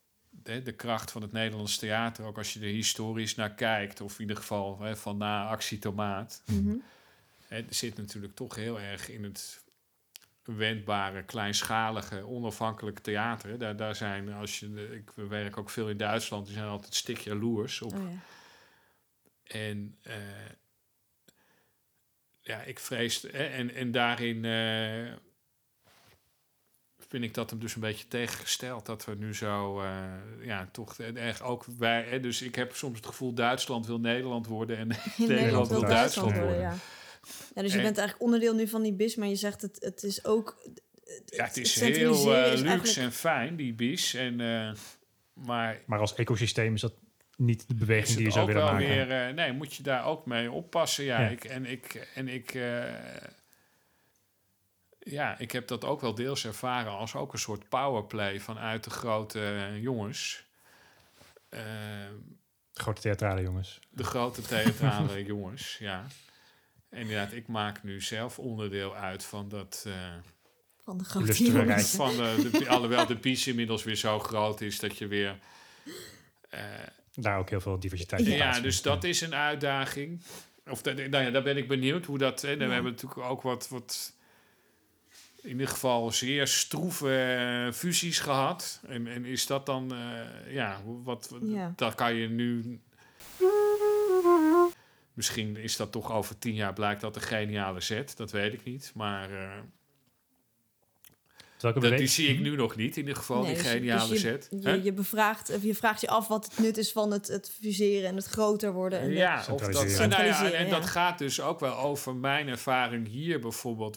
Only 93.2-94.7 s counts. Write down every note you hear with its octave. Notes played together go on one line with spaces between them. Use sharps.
F#4
G#4
G#4
F#4
F4
D#4
F4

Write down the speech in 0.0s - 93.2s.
de, de kracht van het Nederlands theater, ook als je er historisch naar kijkt, of in ieder geval hè, van na actie tomaat, Mhm. hè, zit natuurlijk toch heel erg in het wendbare, kleinschalige, onafhankelijke theater. Daar, daar zijn, als je, ik werk ook veel in Duitsland, die zijn altijd stik jaloers op. Oh ja. En eh, ja, ik vrees, hè, en, en daarin eh, vind ik dat hem dus een beetje tegengesteld. Dat we nu zo, eh, ja, toch erg ook wij, hè, dus ik heb soms het gevoel Duitsland wil Nederland worden en Nederland wil wil Duitsland Duitsland worden. ja. Ja, dus je En- bent eigenlijk onderdeel nu van die BIS, maar je zegt het, het is ook... Ja, het is heel is luxe eigenlijk- en fijn, die bis. En, eh, maar Maar als ecosysteem is dat niet de beweging die je het zou ook willen wel maken. weer... eh, nee, moet je daar ook mee oppassen. Ja, Ja. Ik, en ik... En ik eh, ja, ik heb dat ook wel deels ervaren als ook een soort powerplay vanuit de grote eh, jongens. Eh, Grote theatrale jongens. de grote theatrale jongens, ja. En inderdaad, ik maak nu zelf onderdeel uit van dat... eh, Van de grote jongens. van de, de, alhoewel de piece inmiddels weer zo groot is dat je weer... eh, Daar ook heel veel diversiteit Ja, in plaatsvindt. dus dat is een uitdaging. Of dat, nou ja, daar ben ik benieuwd hoe dat. Hè, We hebben natuurlijk ook wat, wat. In ieder geval zeer stroeve eh, fusies gehad. En, en is dat dan. eh, ja, wat. wat- Ja. Dat kan je nu.